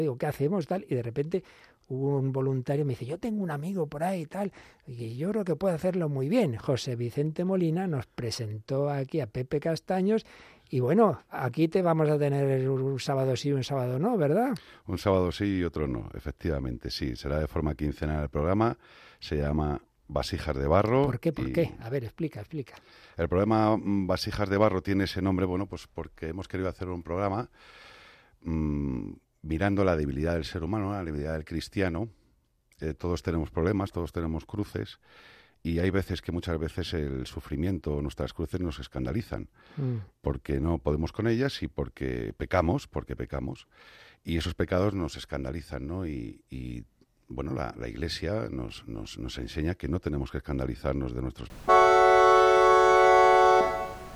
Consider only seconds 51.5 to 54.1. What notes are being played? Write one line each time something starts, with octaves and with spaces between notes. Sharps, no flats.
F#4 A4 C#5 E5 F#5